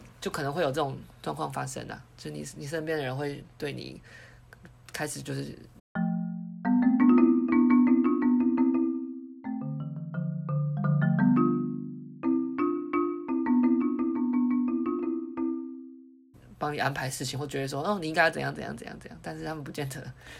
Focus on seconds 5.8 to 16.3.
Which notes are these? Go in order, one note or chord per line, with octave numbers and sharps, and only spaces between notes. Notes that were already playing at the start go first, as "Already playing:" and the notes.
F3 A3
G3 B3
A3 C4
B3 D4
F4
C4 E4
E4
B3 D4
B3 D4
C4 E4
D4 F4
B3 D4
C4 E4
C4 E4
C4 E4
A3 C4
D3
E3
E3
D3 F3
D3
G3
D3 F3
F3 A3
G3 B3
D4 F4
C4 E4
D4 F4
D4 F4
C4 E4
B3 D4
C4 E4
D4 F4
C4 E4
B3 D4
B3 D4
B3 D4
C4 E4
D4 F4
F4
C4 E4
C4 E4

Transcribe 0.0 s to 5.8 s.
就可能会有这种状况发生的，就你你身边的人会对你开始就是